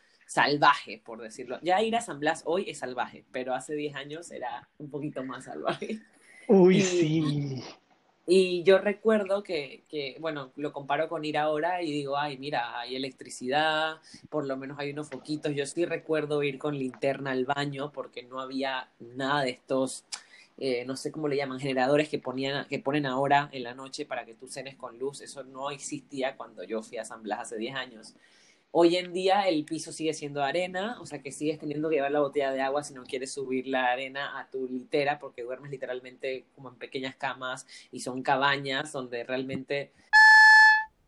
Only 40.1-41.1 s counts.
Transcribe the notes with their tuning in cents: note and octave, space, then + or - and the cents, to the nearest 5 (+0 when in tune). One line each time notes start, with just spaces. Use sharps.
A5 -25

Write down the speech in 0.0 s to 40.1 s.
salvaje, por decirlo. Ya ir a San Blas hoy es salvaje, pero hace 10 años era un poquito más salvaje. Uy, sí. Y yo recuerdo que, que, bueno, lo comparo con ir ahora y digo, ay, mira, hay electricidad, por lo menos hay unos foquitos. Yo sí recuerdo ir con linterna al baño porque no había nada de estos, eh, no sé cómo le llaman, generadores que, ponían, que ponen ahora en la noche para que tú cenes con luz. Eso no existía cuando yo fui a San Blas hace 10 años. Hoy en día el piso sigue siendo arena, o sea que sigues teniendo que llevar la botella de agua si no quieres subir la arena a tu litera, porque duermes literalmente como en pequeñas camas y son cabañas donde realmente,